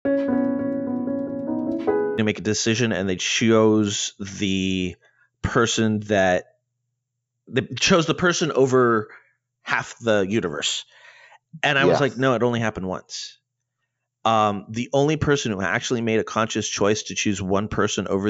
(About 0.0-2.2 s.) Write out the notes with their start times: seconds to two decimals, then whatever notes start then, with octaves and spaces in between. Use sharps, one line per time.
0.05 C#4
0.28 B3
0.32 C#4
0.59 C#4
0.87 B3
1.07 C#4
1.27 C#4
1.47 B3 D#4
1.67 C#4 E4
1.87 G#4 B4